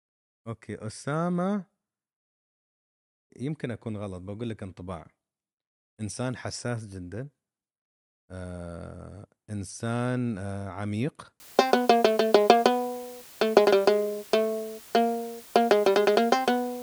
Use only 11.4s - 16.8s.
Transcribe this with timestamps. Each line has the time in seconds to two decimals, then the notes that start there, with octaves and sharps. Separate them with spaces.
11.59 C4
11.73 B3
11.89 A#3
12.04 A3
12.19 A3
12.34 G#3
12.50 A#3
12.66 B3
13.41 A3
13.57 G#3
13.67 G#3
13.72 G3
13.87 G#3
14.33 A3
14.95 A#3
15.56 A#3
15.71 G#3
15.86 G3
15.96 G#3
16.07 G#3
16.17 A#3
16.32 C4
16.48 B3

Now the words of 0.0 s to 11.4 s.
okay أسامة. يمكن أكون غلط بقول لك انطباع. إنسان حساس جدا. آه، إنسان آه، عميق.